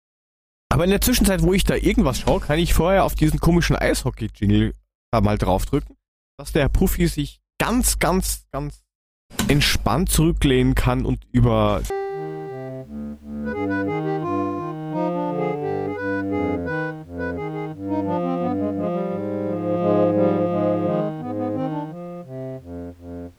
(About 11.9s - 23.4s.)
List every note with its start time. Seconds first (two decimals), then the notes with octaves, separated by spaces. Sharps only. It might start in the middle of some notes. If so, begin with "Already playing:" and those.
Already playing: G4
12.12 D#3
12.47 C3
12.82 D2
13.17 D2
13.45 B4
13.52 G2 G#4
13.69 B4
13.86 D#3 G#4
14.04 G4
14.22 G2 F4
14.57 D#3
14.91 F3 D#4
15.14 D4
15.26 D3
15.38 G#4
15.61 G2 G4
15.85 G#4
15.96 G2 B4
16.30 F2 G#4
16.65 D#3 B4
17.01 F2
17.18 B4
17.35 D#3 G#4
17.53 G#4
17.70 G2
17.88 D#4
18.05 F3 D4
18.23 C4
18.40 G2 B3
18.58 G#3
18.74 F3 G#3
18.92 G3
19.10 G#2
19.44 F3
19.79 G#2 G#3
20.14 F3 G3
20.49 G#2 G#3
20.84 D#3 G#3
21.19 G#2 B3
21.36 B3
21.54 D#3 C4
21.71 D4
21.88 F3
22.24 C3
22.59 F2
22.94 F2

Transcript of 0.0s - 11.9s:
aber in der Zwischenzeit, wo ich da irgendwas schaue, kann ich vorher auf diesen komischen Eishockey-Jingle da mal draufdrücken, dass der Puffy sich ganz, ganz, ganz entspannt zurücklehnen kann und über